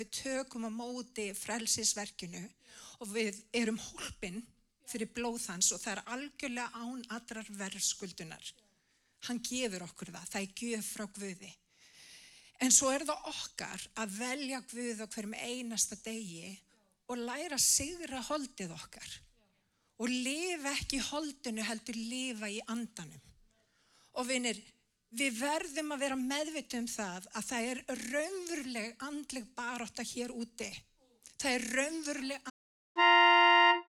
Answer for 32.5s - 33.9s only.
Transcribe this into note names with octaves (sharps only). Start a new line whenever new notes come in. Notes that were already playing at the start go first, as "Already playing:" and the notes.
F4 A#5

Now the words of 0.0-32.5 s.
við tökum á móti frelsisverkinu og við erum hólpin fyrir blóðhans og það er algjörlega án allrar verðskuldunar. Hann gefur okkur það, það er gjöf frá Guði. En svo er það okkar að velja Guð á hverjum einasta degi og læra sigra holdið okkar og lifa ekki í holdinu heldur lifa í andanum. Og vinir, við verðum að vera meðvita um það að það er raunveruleg andleg barátta hér úti. Það er raunveruleg